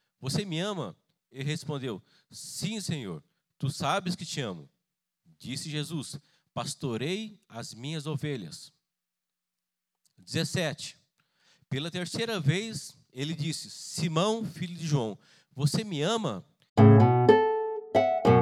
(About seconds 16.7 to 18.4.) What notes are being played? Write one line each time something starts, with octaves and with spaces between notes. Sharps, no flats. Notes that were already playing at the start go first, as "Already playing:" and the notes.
A2 C#3
B2
A4
E5 F#5
F#2 B2